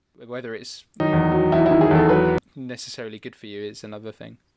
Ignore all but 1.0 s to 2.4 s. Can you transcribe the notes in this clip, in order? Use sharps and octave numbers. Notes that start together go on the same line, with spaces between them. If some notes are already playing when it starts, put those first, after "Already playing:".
Already playing: F#2 D#3 D#4
E2
F#3
E2 E4
D#3 E4
G#4
E2 A4
F#3 B4